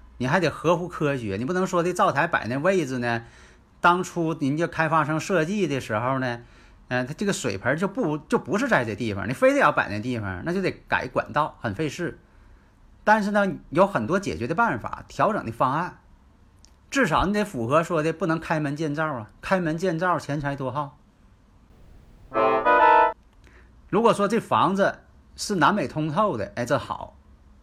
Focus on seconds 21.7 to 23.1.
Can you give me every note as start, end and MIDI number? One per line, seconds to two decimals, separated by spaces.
22.34 22.58 45
22.34 22.58 48
22.65 22.77 58
22.65 22.77 62
22.65 22.77 65
22.65 22.77 71
22.65 22.77 75
22.79 23.05 63
22.79 23.05 64
22.79 23.05 70
22.79 23.05 71
22.79 23.05 76
22.79 23.05 81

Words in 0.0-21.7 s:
你还得合乎科学，你不能说的灶台摆那位置呢？当初人家开发商设计的时候呢，嗯，它这个水盆就不就不是在这地方，你非得要摆那地方，那就得改管道，很费事。但是呢，有很多解决的办法、调整的方案，至少你得符合说的不能开门见灶啊！开门见灶，钱财多耗。